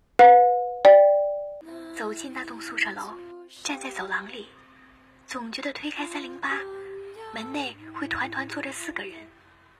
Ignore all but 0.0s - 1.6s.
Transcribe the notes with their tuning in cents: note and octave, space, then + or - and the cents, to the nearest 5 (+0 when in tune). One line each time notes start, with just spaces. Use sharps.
B4 +0 F#5 -45
D5 +0 G5 +10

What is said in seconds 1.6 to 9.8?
走进那栋宿舍楼，站在走廊里，总觉得推开三零八，门内会团团坐着四个人，